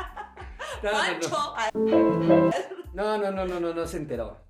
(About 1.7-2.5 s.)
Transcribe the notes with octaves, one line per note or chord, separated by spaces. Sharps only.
A3
E4 C5 E5
E3
G3 E4 C5 E5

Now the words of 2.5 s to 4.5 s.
no. No, no, no, no, no, no se enteró.